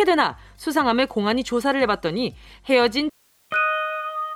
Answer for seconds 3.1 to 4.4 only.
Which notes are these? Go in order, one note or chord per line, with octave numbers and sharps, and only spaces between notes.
D#5 D#6 F#6 D#7